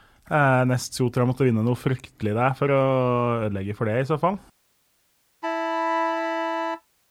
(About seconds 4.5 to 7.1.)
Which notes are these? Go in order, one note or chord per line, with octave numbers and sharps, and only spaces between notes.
E4 A5 B5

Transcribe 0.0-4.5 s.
Eh, nest Sotra måtte vinne noe fryktelig der for å ødelegge for det, i så fall.